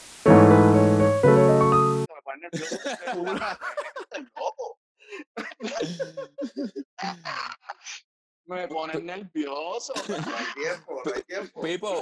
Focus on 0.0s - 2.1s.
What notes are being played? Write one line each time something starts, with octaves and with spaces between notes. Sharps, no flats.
G#2 E3 A3 C#5
B4
C#5
C#5
C#3 F#3 A3 B4
C#5
D#5
C#6
D#6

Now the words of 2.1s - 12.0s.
no me pones nervioso. Estás loco. me pones nervioso. No hay tiempo, no hay tiempo. Pipo,